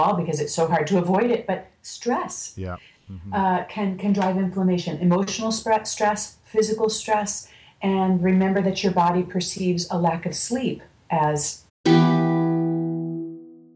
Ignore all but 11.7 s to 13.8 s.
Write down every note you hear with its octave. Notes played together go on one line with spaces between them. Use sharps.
E3 B3 G4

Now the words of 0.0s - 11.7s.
all because it's so hard to avoid it, but stress yeah. Mm-hmm. uh, can, can drive inflammation. Emotional stress, physical stress, and remember that your body perceives a lack of sleep as